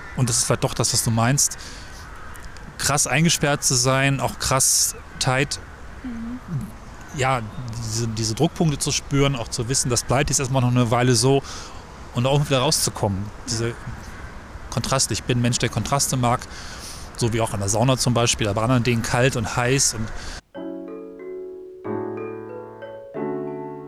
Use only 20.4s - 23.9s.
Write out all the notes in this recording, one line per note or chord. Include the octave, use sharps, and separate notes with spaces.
F#3 C#4 E4 C#5
A4
F#4
A2 G#3 D4 F#4 G#4
A4
B4
C#5
D3 A3 C#4 F#4 E5
A5